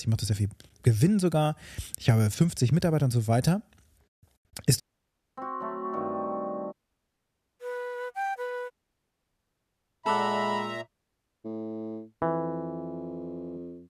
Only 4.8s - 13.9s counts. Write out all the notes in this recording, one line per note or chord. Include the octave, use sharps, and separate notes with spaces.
C4 F#4
F#3 A3
G2 D#3 F#4
B4
G5
B4
A#2 G#3 A4 D5 E5 F#5 A#5 B5
A2
F2 E3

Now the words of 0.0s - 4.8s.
ich mache doch sehr viel Gewinn sogar, ich habe 50 Mitarbeiter und so weiter. Ist